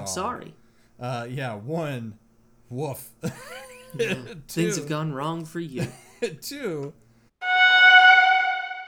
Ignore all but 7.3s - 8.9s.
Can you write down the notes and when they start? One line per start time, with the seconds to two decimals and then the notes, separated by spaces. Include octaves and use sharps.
7.46 F#5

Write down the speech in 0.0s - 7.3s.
I'm sorry. Uh, yeah, one, woof. Things have gone wrong for you. Two,